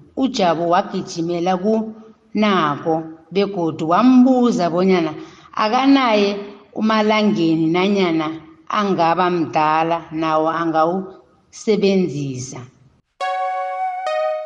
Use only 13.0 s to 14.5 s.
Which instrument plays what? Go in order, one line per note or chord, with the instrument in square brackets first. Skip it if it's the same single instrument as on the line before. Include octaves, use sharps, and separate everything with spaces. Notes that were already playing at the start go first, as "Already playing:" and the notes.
[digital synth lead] C#5 [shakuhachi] F#5
[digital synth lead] D#5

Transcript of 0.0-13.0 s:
uJabu wagijimela kunako begodu wambuza bonyana akanaye umalangeni nanyana angaba mdala nawo angawusebenzisa.